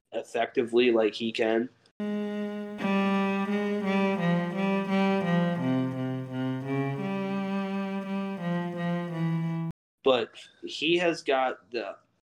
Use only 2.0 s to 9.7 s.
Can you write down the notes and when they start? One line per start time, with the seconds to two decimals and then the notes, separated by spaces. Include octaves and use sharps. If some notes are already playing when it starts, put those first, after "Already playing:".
Already playing: G#3
2.79 G3
3.49 G#3
3.84 G3
4.20 F3
4.55 G3
4.89 G3
5.25 F3
5.60 C3
5.96 C3
6.31 C3
6.66 C#3
7.01 G3
8.06 G3
8.41 F3
8.77 F3
9.12 E3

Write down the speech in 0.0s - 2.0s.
effectively, like he can,